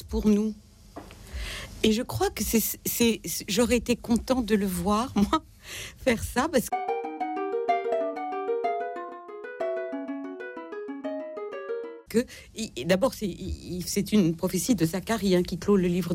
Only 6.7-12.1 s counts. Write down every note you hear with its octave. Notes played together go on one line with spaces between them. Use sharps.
G4 F#5
A#4 G5
D#4 G5
D#4 F#5
G4
A#4
G4 F5
A#4
E5
D4
D4 F#5
G4
A#4
G#4 F5
B4
F4
F4
G#4
B4
F#4 E5
B4
C#4
C#4
F#4
B4
E4
G#4
C#4
C#4 D#5
E4
G#4
G4 C#5
A#4
E4